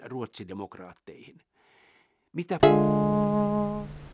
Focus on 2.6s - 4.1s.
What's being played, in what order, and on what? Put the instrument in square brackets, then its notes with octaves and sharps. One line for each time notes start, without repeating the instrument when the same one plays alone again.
[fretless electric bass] D3 [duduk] G#3 [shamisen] F4 G#4 E5